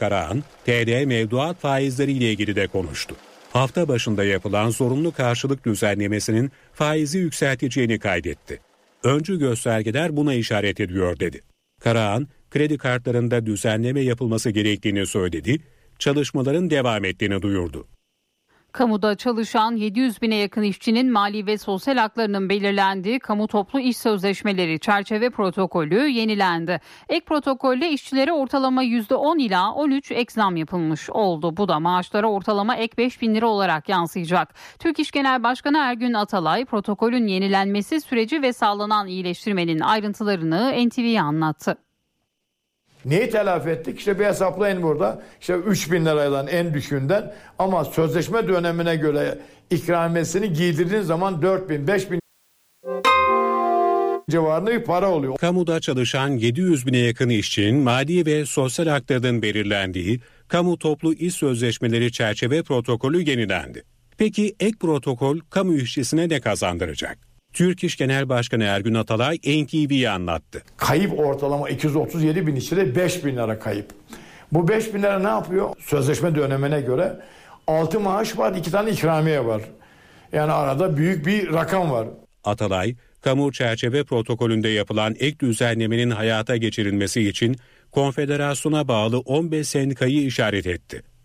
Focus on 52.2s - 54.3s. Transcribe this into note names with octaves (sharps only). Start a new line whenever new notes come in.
F#3 G4 C5
D#2 C5 D#6
A#3 F4 G4